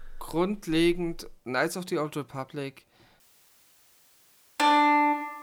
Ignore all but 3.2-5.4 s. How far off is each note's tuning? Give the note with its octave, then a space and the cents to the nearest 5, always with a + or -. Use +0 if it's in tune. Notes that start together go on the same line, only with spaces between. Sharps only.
D4 +5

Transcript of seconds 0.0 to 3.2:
Grundlegend, Knights of the Old Republic